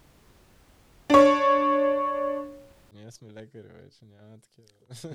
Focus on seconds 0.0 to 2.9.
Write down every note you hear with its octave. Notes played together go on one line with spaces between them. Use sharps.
D4 C#5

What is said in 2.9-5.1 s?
Ние сме лекари вече, няма такива.